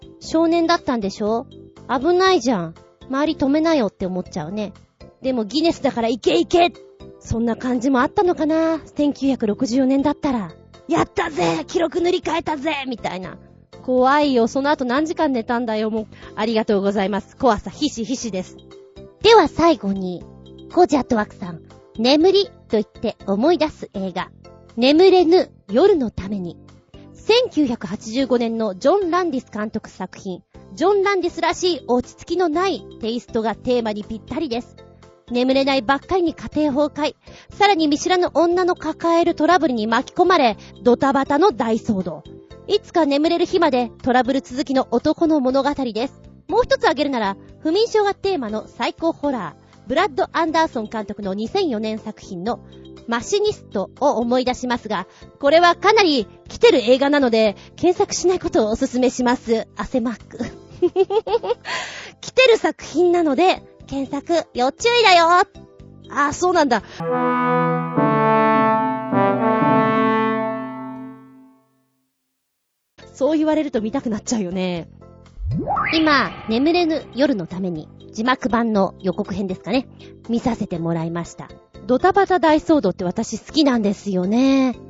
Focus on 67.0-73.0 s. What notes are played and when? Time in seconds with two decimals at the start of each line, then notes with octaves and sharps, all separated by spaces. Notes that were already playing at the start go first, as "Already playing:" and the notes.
Already playing: E3
67.10 B3
67.97 D3 A3
68.55 C3
69.12 B2 G3
69.41 A3
69.61 D3
69.70 C3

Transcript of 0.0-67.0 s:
少年だったんでしょ？危ないじゃん。周り止めなよって思っちゃうね。でもギネスだから行け行け そんな感じもあったのかな ?1964 年だったら。やったぜ記録塗り替えたぜみたいな。怖いよ。その後何時間寝たんだよ、もう。ありがとうございます。怖さ、ひしひしです。では最後に、コジアットワークさん、眠りと言って思い出す映画、眠れぬ夜のために。1985年のジョン・ランディス監督作品、ジョン・ランディスらしい落ち着きのないテイストがテーマにぴったりです。眠れないばっかりに家庭崩壊。さらに見知らぬ女の抱えるトラブルに巻き込まれ、ドタバタの大騒動。いつか眠れる日までトラブル続きの男の物語です。もう一つ挙げるなら、不眠症がテーマの最高ホラー、ブラッド・アンダーソン監督の2004年作品の マシニストを思い出しますが、これはかなり来てる映画なので、検索しないことをお勧めします。汗マーク。来てる作品なので、検索、要注意だよああ、そうなんだ。